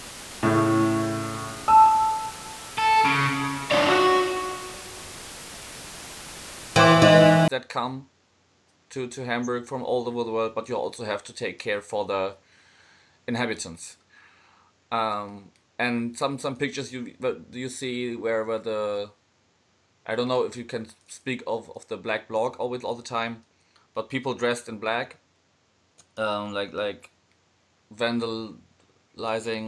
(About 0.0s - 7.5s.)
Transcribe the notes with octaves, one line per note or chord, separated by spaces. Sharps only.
A2 C#3 A3
A5 E6
A4
C#3
D4 D#4 F4 C#5 D5
F#4
E3 G5 C6 D6
G#2 E3 D#5